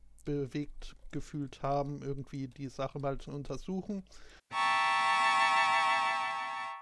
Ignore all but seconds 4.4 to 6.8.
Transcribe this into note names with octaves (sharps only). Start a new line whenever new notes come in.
E5 G5 A5 A#5 C#6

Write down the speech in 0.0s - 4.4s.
bewegt gefühlt haben, irgendwie die Sache mal zu untersuchen,